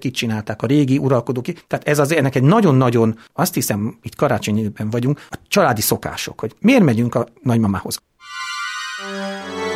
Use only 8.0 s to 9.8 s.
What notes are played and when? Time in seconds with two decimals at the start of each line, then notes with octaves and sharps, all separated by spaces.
8.18 C6 D6 F6 F#6 B6
8.58 D#6 F#6 G6 A#6
8.98 G3 G#6
9.38 F#2 A4 C#6 B6